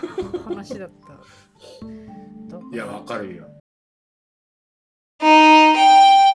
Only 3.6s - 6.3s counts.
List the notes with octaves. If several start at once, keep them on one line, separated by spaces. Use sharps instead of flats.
D#4
G5